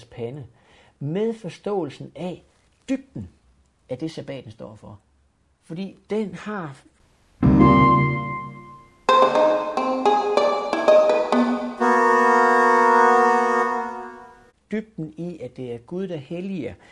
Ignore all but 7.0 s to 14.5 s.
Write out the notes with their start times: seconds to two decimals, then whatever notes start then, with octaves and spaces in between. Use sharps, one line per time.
7.43 D#2 C#3 G3 C4
7.60 A#2 C6
9.09 C5
9.22 D3
9.35 D#4
9.77 C4
10.05 G#4
10.37 D5
10.73 E4
10.88 D#5
11.09 B4
11.32 B3
11.80 A#3 B3 F#4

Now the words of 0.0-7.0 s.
pande, med forståelsen af dybden af det, sabbaten står for. Fordi den har